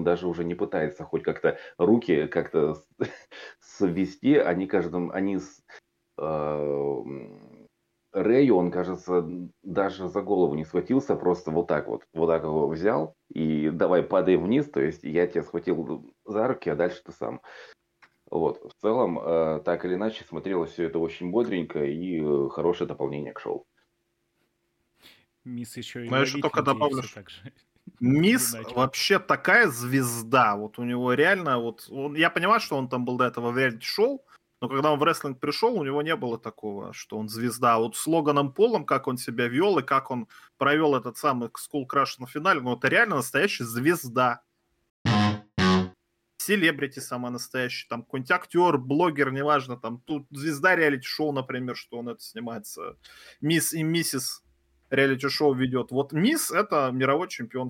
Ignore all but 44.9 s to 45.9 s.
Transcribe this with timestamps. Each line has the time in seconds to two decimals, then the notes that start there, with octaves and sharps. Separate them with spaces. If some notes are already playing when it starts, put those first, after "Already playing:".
45.06 A#2
45.11 G#2
45.59 F#2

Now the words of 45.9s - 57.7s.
селебрити самый настоящий, там какой-нибудь актер, блогер, неважно, там тут звезда реалити-шоу, например, что он это снимается, мисс и миссис реалити-шоу ведет. Вот мисс это мировой чемпион,